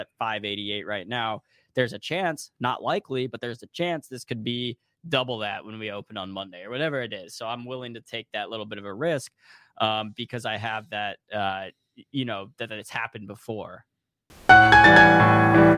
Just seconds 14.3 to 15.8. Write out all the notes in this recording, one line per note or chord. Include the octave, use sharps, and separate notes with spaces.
A2 F#5 F#6
G#5 G#6
E3 G3 A6
G#5 G#6
A2
E3 G3